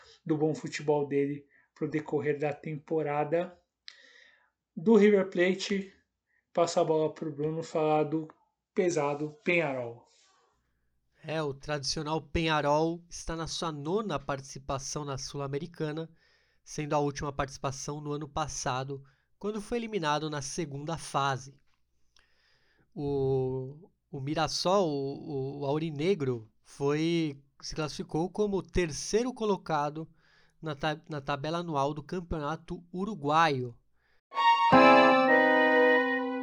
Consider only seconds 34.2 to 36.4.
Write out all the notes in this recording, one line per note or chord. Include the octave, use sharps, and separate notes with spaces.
A#5 C#6
C4 E4 G#4 D5 G#5 E6
D#4 B4 A#6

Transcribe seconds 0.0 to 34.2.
do bom futebol dele para o decorrer da temporada. Do River Plate, passa a bola para o Bruno falar do pesado Penharol. É, o tradicional Penharol está na sua nona participação na Sul-Americana, sendo a última participação no ano passado, quando foi eliminado na segunda fase. O, o Mirassol, o, o Aurinegro, foi, se classificou como terceiro colocado na, na tabela anual do Campeonato Uruguaio